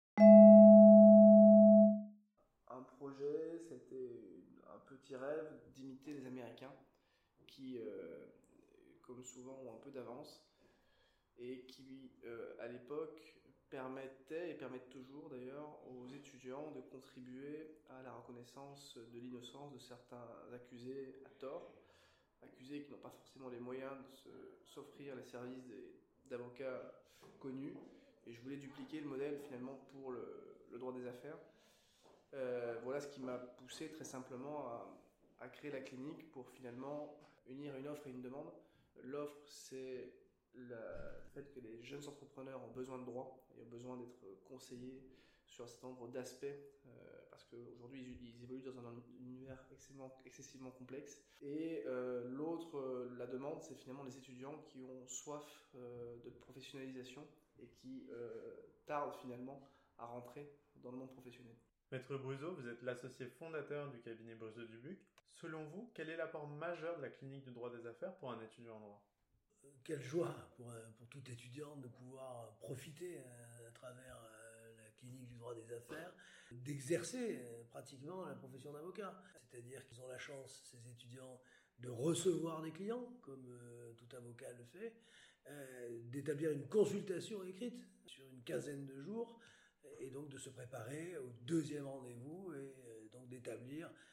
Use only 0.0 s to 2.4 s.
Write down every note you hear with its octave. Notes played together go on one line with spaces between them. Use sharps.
G#3 E5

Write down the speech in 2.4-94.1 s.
un, projet, c'était un petit rêve d'imiter les Américains qui, euh, comme souvent, ont un peu d'avance et qui, euh, à l'époque, permettaient et permettent toujours d'ailleurs aux étudiants de contribuer à la reconnaissance de l'innocence de certains accusés à tort, accusés qui n'ont pas forcément les moyens de s'offrir les services d'avocats connus et je voulais dupliquer le modèle finalement pour le, droit des affaires. Euh, voilà ce qui m'a poussé très simplement à, créer la clinique pour finalement unir une offre et une demande. L'offre, c'est le fait que les jeunes entrepreneurs ont besoin de droits et ont besoin d'être conseillés sur un certain nombre d'aspects, euh, parce qu'aujourd'hui ils, évoluent dans un univers excessivement, complexe. Et euh, l'autre, la demande, c'est finalement les étudiants qui ont soif de professionnalisation et qui euh, tarde finalement à rentrer dans le monde professionnel. Maître Bruzo, vous êtes l'associé fondateur du cabinet Bruzo Dubuc. Selon vous, quel est l'apport majeur de la clinique du droit des affaires pour un étudiant en droit? euh, Quelle joie pour, tout étudiant de pouvoir profiter euh, à travers la clinique du droit des affaires, d'exercer pratiquement la profession d'avocat. C'est-à-dire qu'ils ont la chance, ces étudiants, de recevoir des clients, comme tout avocat le fait, euh, d'établir une consultation écrite sur une quinzaine de jours et donc de se préparer au deuxième rendez-vous et euh, donc d'établir